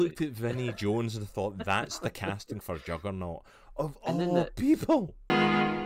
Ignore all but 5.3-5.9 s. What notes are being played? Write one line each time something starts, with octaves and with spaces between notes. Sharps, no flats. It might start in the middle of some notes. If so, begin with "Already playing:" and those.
Already playing: D#3 G#3 B3 F4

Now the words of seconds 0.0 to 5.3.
looked at Vinnie Jones and thought that's the casting for Juggernaut of And then all the- people?